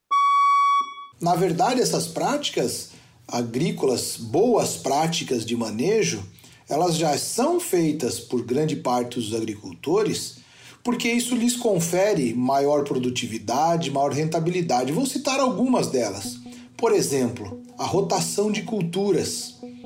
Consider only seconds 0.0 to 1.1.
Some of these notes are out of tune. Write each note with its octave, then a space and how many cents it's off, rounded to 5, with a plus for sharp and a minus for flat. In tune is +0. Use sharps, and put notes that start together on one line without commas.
C#6 +30